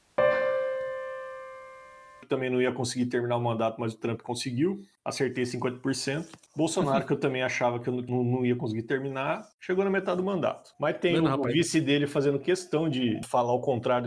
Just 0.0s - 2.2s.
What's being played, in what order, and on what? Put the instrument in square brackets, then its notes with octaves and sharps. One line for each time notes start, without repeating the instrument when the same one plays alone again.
[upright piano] C5 D5